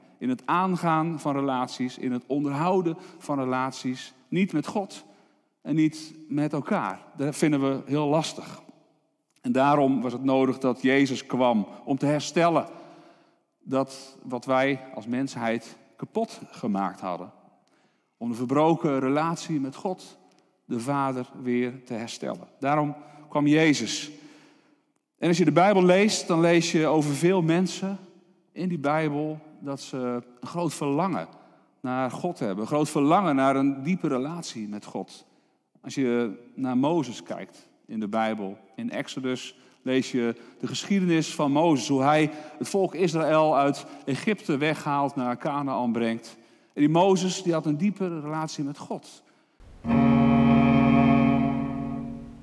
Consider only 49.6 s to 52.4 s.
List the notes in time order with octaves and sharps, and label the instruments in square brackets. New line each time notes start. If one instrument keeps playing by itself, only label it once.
[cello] D#2 C#3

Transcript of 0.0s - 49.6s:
In het aangaan van relaties, in het onderhouden van relaties. Niet met God en niet met elkaar. Dat vinden we heel lastig. En daarom was het nodig dat Jezus kwam om te herstellen dat wat wij als mensheid kapot gemaakt hadden. Om de verbroken relatie met God, de Vader, weer te herstellen. Daarom kwam Jezus. En als je de Bijbel leest, dan lees je over veel mensen in die Bijbel dat ze een groot verlangen naar God hebben. Een groot verlangen naar een diepe relatie met God. Als je naar Mozes kijkt in de Bijbel, in Exodus lees je de geschiedenis van Mozes, hoe hij het volk Israël uit Egypte weghaalt, naar Canaan brengt. En die Mozes die had een diepe relatie met God.